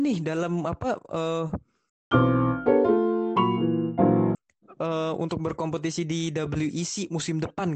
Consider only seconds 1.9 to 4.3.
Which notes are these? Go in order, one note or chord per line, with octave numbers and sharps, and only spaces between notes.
B1 E3 C4 D6 F6 G7
B3 D4 G4 A4 A#4 C#5
A3 F4
A#2 F#3 B5 C#6 F7
A#2 E3
A#1 E3 F#3 A#3 C5 F5